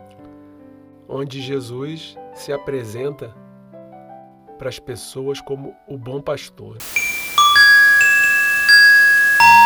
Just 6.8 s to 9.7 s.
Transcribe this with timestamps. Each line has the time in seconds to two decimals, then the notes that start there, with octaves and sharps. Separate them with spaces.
6.96 D7
7.38 D6
7.56 G#6
8.01 E7
8.24 E7
8.69 G#6
9.40 A#5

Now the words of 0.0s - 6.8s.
onde Jesus se apresenta para as pessoas como o bom pastor.